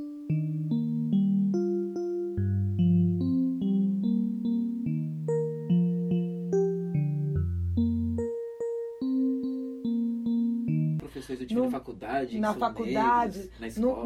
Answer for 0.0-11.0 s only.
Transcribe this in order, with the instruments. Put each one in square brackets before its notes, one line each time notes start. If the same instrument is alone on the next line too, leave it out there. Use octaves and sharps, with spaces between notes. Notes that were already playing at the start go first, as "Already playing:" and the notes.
Already playing: [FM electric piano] D4
D#3
A#3
G3
F4
F4
G2
F3
C4
G3
A#3
A#3
D#3
A#4
F3
F3
G4
D3
F2
A#3
A#4
A#4
C4
C4
A#3
A#3
D#3